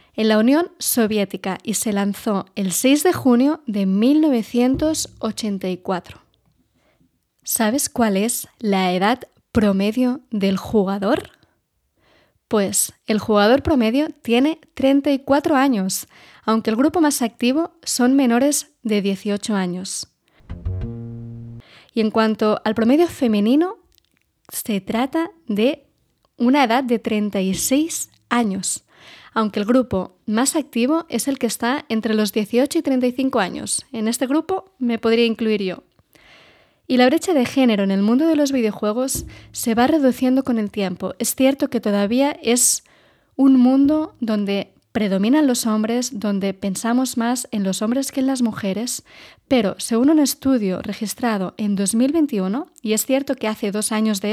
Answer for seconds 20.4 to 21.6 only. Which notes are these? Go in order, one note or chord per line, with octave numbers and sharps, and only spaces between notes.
F2
F#2
A#2